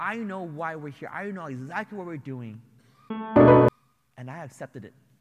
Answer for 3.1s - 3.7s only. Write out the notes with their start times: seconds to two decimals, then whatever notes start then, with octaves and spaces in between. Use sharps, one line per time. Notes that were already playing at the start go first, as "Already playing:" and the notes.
Already playing: A3
3.36 B2 A3 D4
3.48 B4